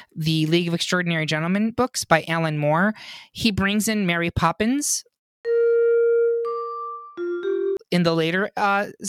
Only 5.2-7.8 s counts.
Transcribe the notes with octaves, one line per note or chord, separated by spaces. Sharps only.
A#4
D6
F4
G4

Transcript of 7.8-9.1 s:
in the later. Uh,